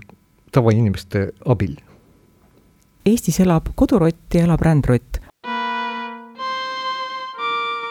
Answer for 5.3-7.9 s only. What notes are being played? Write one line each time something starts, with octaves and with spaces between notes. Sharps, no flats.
A#3 B4
C5 C6
A#4 D6